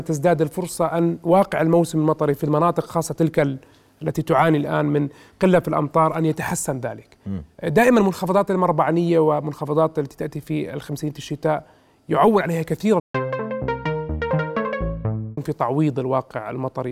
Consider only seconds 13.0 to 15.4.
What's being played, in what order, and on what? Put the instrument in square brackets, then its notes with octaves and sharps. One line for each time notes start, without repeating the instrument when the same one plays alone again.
[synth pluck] C3 C5
C5
A3
C5
C2
A#4
D#3 A#4
D#2
A#4
D#3 C5
A#4
A3 C#5
C5
C#5
A1
A2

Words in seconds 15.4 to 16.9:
في تعويض الواقع المطري